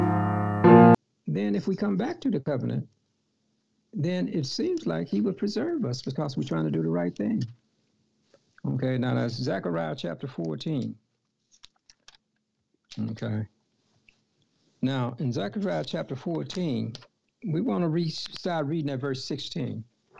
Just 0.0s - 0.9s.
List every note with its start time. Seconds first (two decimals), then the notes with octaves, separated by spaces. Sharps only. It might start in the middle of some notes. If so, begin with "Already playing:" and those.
Already playing: G#2 F3
0.64 A#2 F3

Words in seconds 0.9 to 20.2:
then if we come back to the covenant, then it seems like he would preserve us because we're trying to do the right thing. Okay, now that's Zechariah chapter 14. Okay. Now, in Zechariah chapter 14, we want to re- start reading at verse 16.